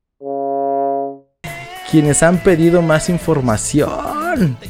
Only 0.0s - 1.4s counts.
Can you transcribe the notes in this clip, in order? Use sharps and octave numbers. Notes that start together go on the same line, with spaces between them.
C#3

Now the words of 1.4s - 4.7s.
quienes han pedido más información.